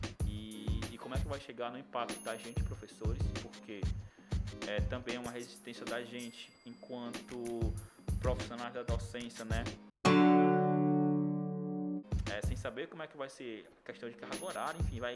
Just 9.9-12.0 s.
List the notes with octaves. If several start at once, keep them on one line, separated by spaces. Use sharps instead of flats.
D3 F#3 F#4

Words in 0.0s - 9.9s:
E, e como é que vai chegar no impacto da gente, professores, porque é também uma resistência da gente enquanto profissionais da docência, né?